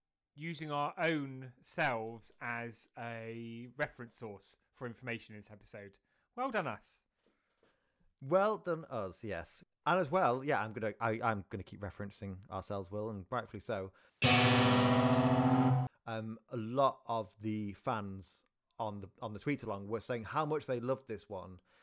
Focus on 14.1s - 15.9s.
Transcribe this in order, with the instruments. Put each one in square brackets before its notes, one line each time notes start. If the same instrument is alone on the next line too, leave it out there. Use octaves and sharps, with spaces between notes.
[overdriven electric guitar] C3 B3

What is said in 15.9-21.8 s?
Um, a lot of the fans on the on the tweet along were saying how much they loved this one.